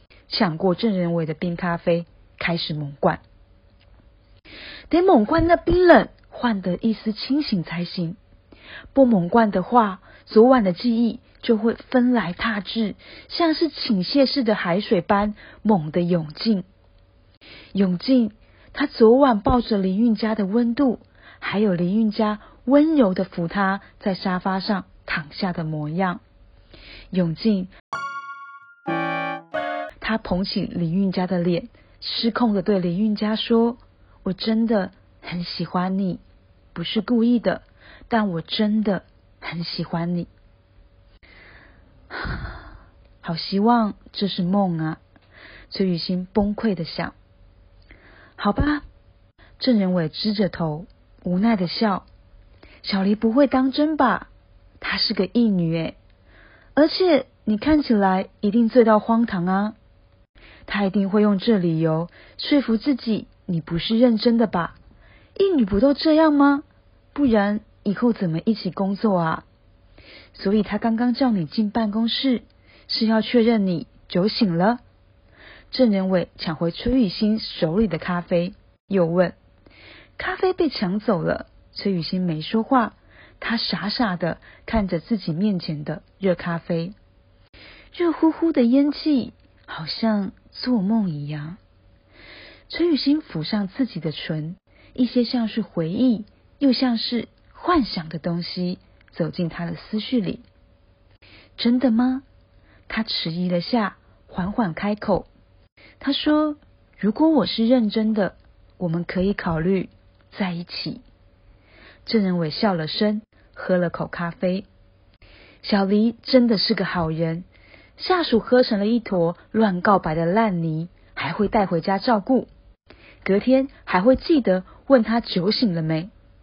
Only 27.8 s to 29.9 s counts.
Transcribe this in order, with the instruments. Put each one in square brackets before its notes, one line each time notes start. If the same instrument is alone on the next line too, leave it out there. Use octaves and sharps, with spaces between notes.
[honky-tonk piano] C#6 F6
[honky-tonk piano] E3 [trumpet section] C#4 D5 G5
[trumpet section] D4 C#5 F5 [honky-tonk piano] D#5 F#6 G#6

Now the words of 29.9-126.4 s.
他捧起林韵家的脸，失控的对林韵家说：“我真的很喜欢你，不是故意的，但我真的很喜欢你。”好希望这是梦啊！崔雨欣崩溃的想。好吧，郑仁伟支着头，无奈的笑。小黎不会当真吧？她是个义女诶，而且你看起来一定醉到荒唐啊！她一定会用这理由说服自己你不是认真的吧？义女不都这样吗？不然以后怎么一起工作啊？所以他刚刚叫你进办公室。是要确认你酒醒了。郑仁伟抢回崔雨欣手里的咖啡，又问：“咖啡被抢走了。”崔雨欣没说话，她傻傻的看着自己面前的热咖啡，热乎乎的烟气，好像做梦一样。崔雨欣抚上自己的唇，一些像是回忆，又像是幻想的东西走进他的思绪里。真的吗？他迟疑了下，缓缓开口：“他说，如果我是认真的，我们可以考虑在一起。”郑仁伟笑了声，喝了口咖啡。小黎真的是个好人，下属喝成了一坨乱告白的烂泥，还会带回家照顾，隔天还会记得问他酒醒了没。